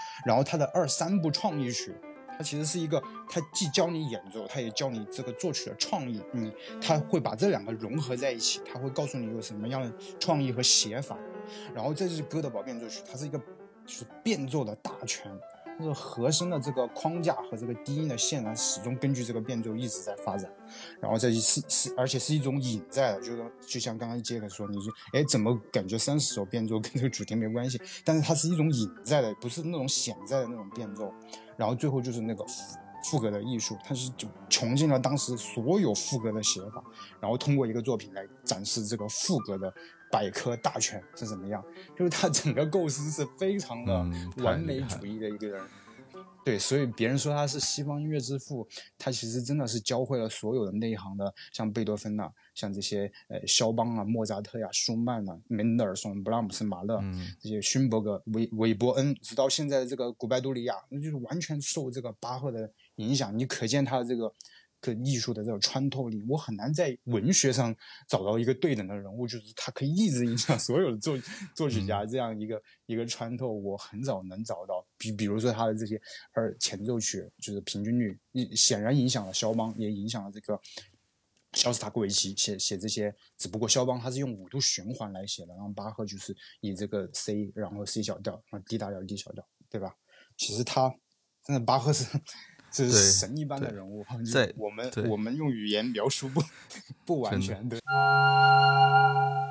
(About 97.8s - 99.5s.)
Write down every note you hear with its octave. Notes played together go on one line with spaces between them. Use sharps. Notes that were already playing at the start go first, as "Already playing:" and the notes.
C#3 G5 F6